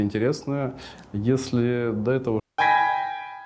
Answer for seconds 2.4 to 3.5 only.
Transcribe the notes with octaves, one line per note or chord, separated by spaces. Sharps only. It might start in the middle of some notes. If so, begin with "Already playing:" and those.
G5 G#5 B5 G#6 A#6 B6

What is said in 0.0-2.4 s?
интересное. Если до этого